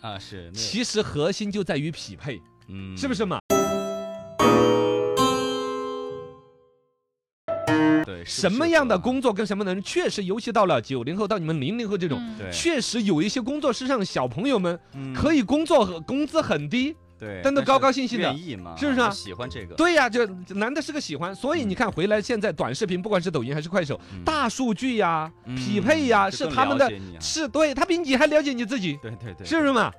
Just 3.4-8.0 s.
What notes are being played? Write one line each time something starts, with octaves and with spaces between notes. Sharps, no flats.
G3 E5
A#2 D#4 G#4 B4 D#5 C#6
C4 C5
E5
D#3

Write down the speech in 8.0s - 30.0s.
对，什么样的？工作跟什么的人，确实，尤其到了九零后到你们零零后这种，确实有一些工作是让小朋友们嗯可以工作和工资很低。对，但都高高兴兴的是不是啊喜欢这个，对呀，就男的是个喜欢，所以你看回来现在短视频，不管是抖音还是快手，嗯大数据呀、嗯匹配呀，就是他们的是对他比你还了解你自己，对对对，是不是嘛？